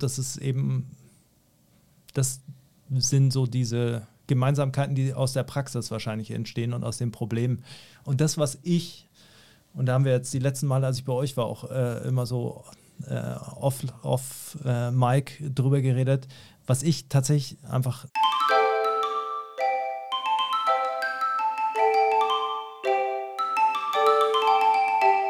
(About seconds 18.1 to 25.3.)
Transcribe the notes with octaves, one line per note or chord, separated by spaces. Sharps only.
A5
C6
D6
E6
A4 C5 E5 G5 G6
E6
D6
C5 E5 G5
C6
A5
C6
E6
C5 E5 G5 E6
E6
G6
E6
A5
A5
A4 E5 G5 A5
G5
A5
D6
C6
G4 C5 E5 G5
E6
A5
D6
A4 D5 G5 D6
E6
D6
C6
A5
G5
A5
G5
A5
G4 E5 G5 A5